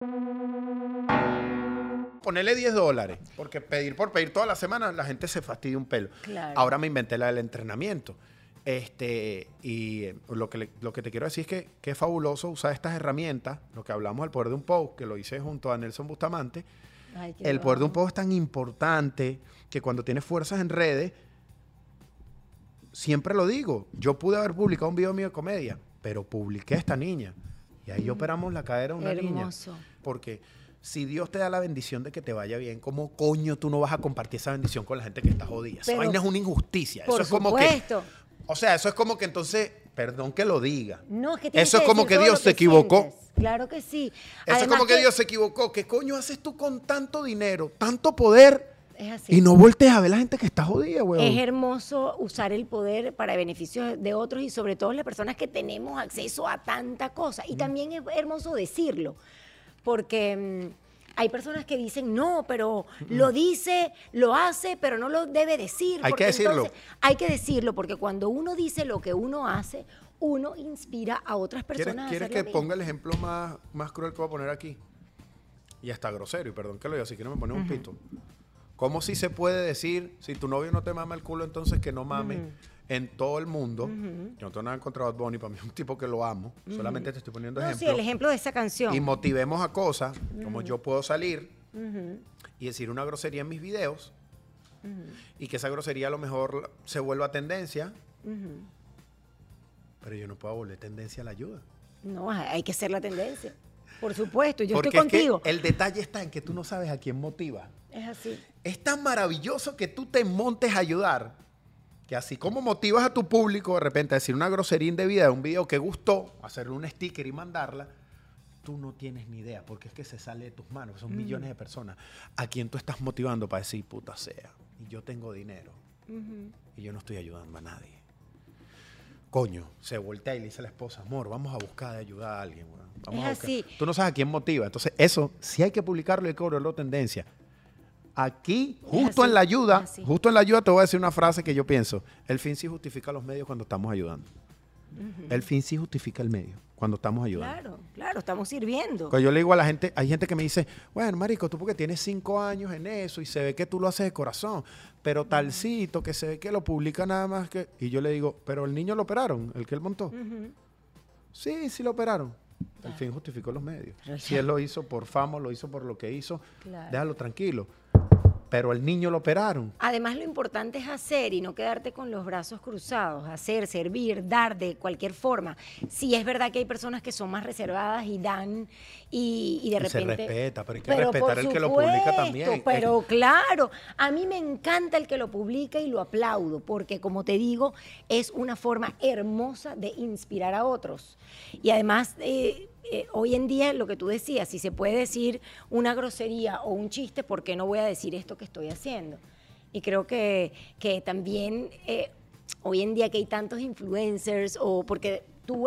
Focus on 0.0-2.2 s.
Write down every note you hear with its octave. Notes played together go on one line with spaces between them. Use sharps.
B3
D2 B2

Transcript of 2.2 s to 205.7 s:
ponerle 10 dólares. Porque pedir por pedir toda la semana, la gente se fastidia un pelo. Claro. Ahora me inventé la del entrenamiento. Este, y eh, lo que, le- lo que te quiero decir es que, que es fabuloso usar estas herramientas, lo que hablamos del poder de un post, que lo hice junto a Nelson Bustamante. Ay, El poder de un post es tan importante que cuando tienes fuerzas en redes, siempre lo digo, yo pude haber publicado un video mío de comedia, pero publiqué a esta niña. Y ahí operamos la cadera de una niña. Hermoso. Porque si Dios te da la bendición de que te vaya bien, ¿cómo coño tú no vas a compartir esa bendición con la gente que está jodida? Esa Pero- vaina es una injusticia. Por eso es como supuesto. que. O sea, eso es como que entonces, perdón que lo diga. No, es que tienes Eso es como decir que Dios lo se equivocó. sientes. Claro que sí. Eso es como que, Dios se equivocó. ¿Qué coño haces tú con tanto dinero, tanto poder Es así. y no voltees a ver la gente que está jodida, weón? Es hermoso usar el poder para beneficio de otros y sobre todo las personas que tenemos acceso a tanta cosa. Y también es hermoso decirlo, porque mm, hay personas que dicen, no, pero lo dice, lo hace, pero no lo debe decir. Hay que decirlo. entonces- hay que decirlo, porque cuando uno dice lo que uno hace, uno inspira a otras ¿Quieres, personas a quieres hacer que ponga el ejemplo más, más cruel que voy a poner aquí? Y hasta grosero, y perdón que lo diga, si quiero me pone un pito. ¿Cómo si se puede decir, si tu novio no te mama el culo, entonces que no mame en todo el mundo? Yo no tengo nada contra Bad Bunny, para mí es un tipo que lo amo. Solamente te estoy poniendo No, sí, ejemplos. el ejemplo de esa canción. y motivemos a cosas, como yo puedo salir y decir una grosería en mis videos, y que esa grosería a lo mejor se vuelva tendencia, pero yo no puedo volver tendencia a la ayuda. No, hay que ser la tendencia. Por supuesto, yo Porque estoy es que contigo. el detalle está en que tú no sabes a quién motiva. Es así. Es tan maravilloso que tú te montes a ayudar, que así como motivas a tu público de repente a decir una grosería indebida de un video que gustó, hacerle un sticker y mandarla, tú no tienes ni idea, porque es que se sale de tus manos, son millones de personas a quien tú estás motivando para decir puta sea, y yo tengo dinero, y yo no estoy ayudando a nadie. Coño, se voltea y le dice a la esposa, amor, vamos a buscar de ayudar a alguien. Vamos Es a buscar". así. Tú no sabes a quién motiva. Entonces, eso, si hay que publicarlo, hay que volverlo tendencia. Aquí, justo en la ayuda, justo en la ayuda te voy a decir una frase que yo pienso. El fin sí justifica los medios cuando estamos ayudando. El fin sí justifica el medio cuando estamos ayudando. Claro, claro, estamos sirviendo. Cuando yo le digo a la gente, hay gente que me dice, bueno, marico, tú porque tienes cinco años en eso y se ve que tú lo haces de corazón, pero talcito que se ve que lo publica nada más que... Y yo le digo, pero el niño lo operaron, el que él montó. Sí, sí lo operaron. El fin justificó los medios. Si él lo hizo por fama, lo hizo por lo que hizo, Claro. déjalo tranquilo. Pero el niño lo operaron. Además, lo importante es hacer y no quedarte con los brazos cruzados, hacer, servir, dar de cualquier forma. Sí, es verdad que hay personas que son más reservadas y dan y, y de Y se repente... respeta, pero hay que respetar el que lo publica también. Pero claro, a mí me encanta el que lo publica y lo aplaudo, porque como te digo, es una forma hermosa de inspirar a otros. Y además... eh, eh, hoy en día, lo que tú decías, si se puede decir una grosería o un chiste, ¿por qué no voy a decir esto que estoy haciendo? Y creo que, que también eh, hoy en día que hay tantos influencers, o porque tú